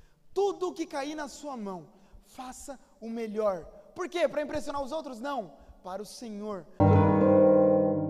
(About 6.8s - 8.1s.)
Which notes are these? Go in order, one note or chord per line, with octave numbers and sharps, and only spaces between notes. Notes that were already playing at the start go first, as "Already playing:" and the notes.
Already playing: G2 D#3 G3 D#4
A4
B4
C5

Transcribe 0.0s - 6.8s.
tudo o que cair na sua mão, faça o melhor. Por quê? Para impressionar os outros? Não. Para o Senhor.